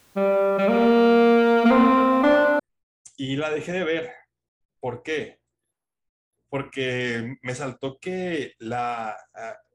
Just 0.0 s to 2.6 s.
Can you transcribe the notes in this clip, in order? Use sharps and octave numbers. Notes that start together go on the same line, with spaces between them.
G3
G3
A#3
A#3
C4
D4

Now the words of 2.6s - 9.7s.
Y la dejé de ver. ¿Por qué? Porque me saltó que la,